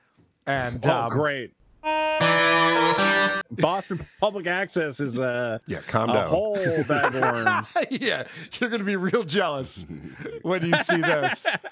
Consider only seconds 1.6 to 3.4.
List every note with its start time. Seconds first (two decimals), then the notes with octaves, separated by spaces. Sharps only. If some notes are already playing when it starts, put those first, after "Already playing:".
1.85 D#4
2.21 E3 D5
2.75 A#4
2.98 G3 D4